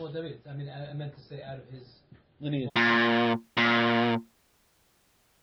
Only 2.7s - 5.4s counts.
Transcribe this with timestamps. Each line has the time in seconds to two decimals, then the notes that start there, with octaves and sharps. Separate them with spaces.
2.76 A#2
3.57 A#2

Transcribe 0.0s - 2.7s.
well, David. I mean, I, I meant to say out of his. Lineage.